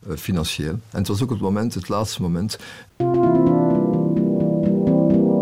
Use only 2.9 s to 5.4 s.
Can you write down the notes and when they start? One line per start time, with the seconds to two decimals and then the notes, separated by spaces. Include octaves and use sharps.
3.00 C3 F4
3.14 F4
3.23 E3 A#3 E4
3.35 C4
3.46 E3 D4
3.70 G3 A#3
3.93 E3
4.17 G3 A#3
4.40 E3
4.63 G3 A#3
4.87 E3 C4
5.10 G3 A#3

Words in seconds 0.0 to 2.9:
financieel. En het was ook het moment, het laatste moment,